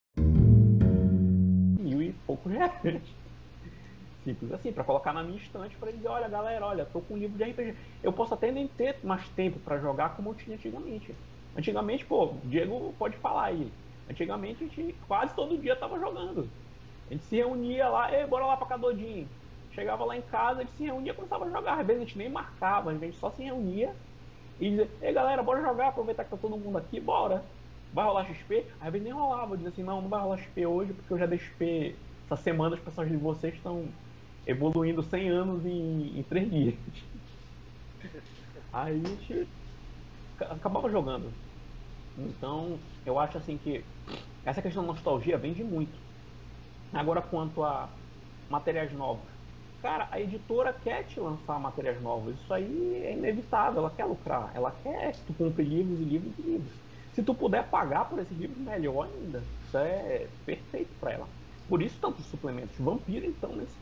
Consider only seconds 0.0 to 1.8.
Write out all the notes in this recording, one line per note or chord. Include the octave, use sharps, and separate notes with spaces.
D#2
A2 G3
F#2